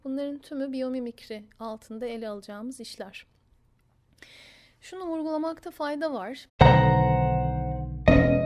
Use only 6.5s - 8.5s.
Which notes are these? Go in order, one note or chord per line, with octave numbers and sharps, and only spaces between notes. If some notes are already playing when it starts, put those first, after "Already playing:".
B1 D3 D#3 C5 F#5 A#5
E1 C4 C#4 D#5